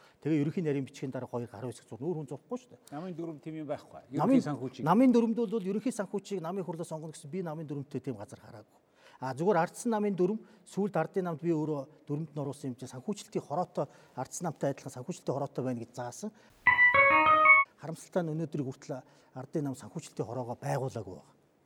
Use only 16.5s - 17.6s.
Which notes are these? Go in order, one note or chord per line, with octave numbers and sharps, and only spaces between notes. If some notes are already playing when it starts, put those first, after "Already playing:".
B5
C#5
D#4
D#5
C#6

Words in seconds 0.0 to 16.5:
тэгээ ерөнхий нарийн бичгийн дараа хоёр гаруй хэсэг зур нүүр хүн зурхгүй шүү дээ. Намын дүрм тийм юм байхгүй. Ерөнхий санхүүчийг. Намын дүрмд бол ерөнхий санхүүчийг намын хурлаас сонгоно гэсэн би намын дүрмтэй тийм газар хараагүй. А зүгээр ардсан намын дүрм сүүлд ардын намд би өөрөө дүрмд нь оруулсан юм чинь санхүүжилтийн хороотой ардсан намтай адилхан санхүүжилтийн хороотой байна гэж заасан.